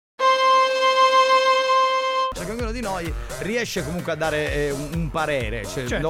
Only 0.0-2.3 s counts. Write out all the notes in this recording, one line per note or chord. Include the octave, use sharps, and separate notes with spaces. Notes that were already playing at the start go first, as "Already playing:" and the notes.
C5 C6